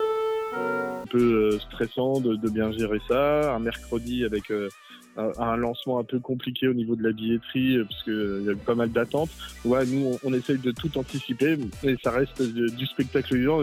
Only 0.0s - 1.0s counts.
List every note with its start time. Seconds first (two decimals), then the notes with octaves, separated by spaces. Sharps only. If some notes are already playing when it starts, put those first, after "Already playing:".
Already playing: A4
0.51 C#3 F#3 B3 A#4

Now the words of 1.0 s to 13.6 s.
peu euh, stressant de, de, bien gérer ça. Un mercredi avec euh, un lancement un peu compliqué au niveau de la billetterie euh, parce qu'il y a pas mal d'attentes. Ouais, nous on, on, essaye de tout anticiper, et ça reste du spectacle vivant.